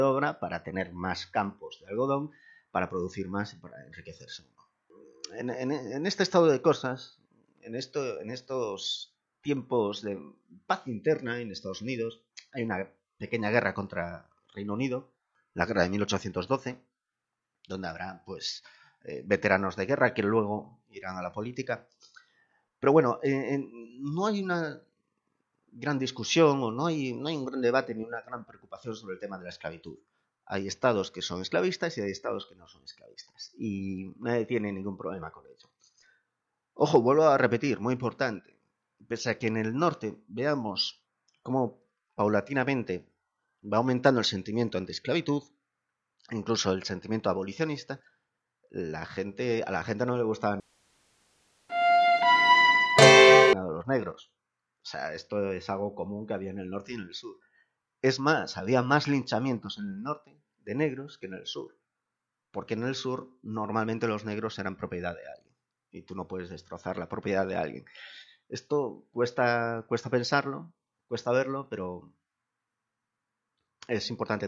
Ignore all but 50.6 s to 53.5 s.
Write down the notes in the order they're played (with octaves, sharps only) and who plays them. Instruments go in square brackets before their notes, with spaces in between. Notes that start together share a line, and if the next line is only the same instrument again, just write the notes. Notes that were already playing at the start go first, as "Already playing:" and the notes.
[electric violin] F5
B5
[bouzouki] A3 C5 [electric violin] G4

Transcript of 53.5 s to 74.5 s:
nada los negros. O sea, esto es algo común que había en el norte y en el sur. Es más, había más linchamientos en el norte de negros que en el sur. Porque en el sur normalmente los negros eran propiedad de alguien. Y tú no puedes destrozar la propiedad de alguien. Esto cuesta, cuesta pensarlo, cuesta verlo, pero es importante